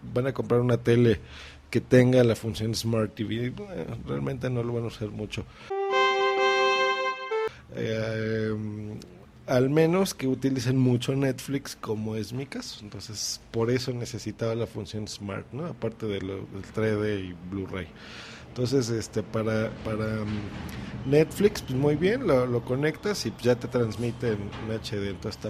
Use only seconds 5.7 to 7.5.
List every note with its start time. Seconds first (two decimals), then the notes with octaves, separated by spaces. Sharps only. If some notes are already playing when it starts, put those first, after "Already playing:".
Already playing: G4
5.92 C5
6.38 C5
7.31 A4